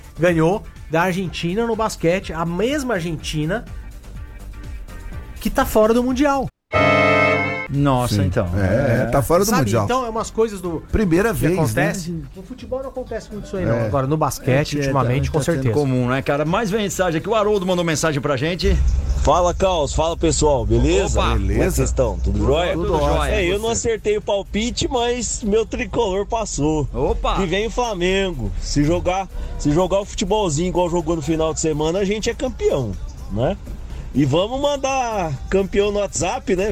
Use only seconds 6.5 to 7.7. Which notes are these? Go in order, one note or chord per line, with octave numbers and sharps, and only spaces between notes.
G1 G2 C#3 A4 C5 D#5 E5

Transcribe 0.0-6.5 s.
ganhou da Argentina no basquete, a mesma Argentina que tá fora do Mundial.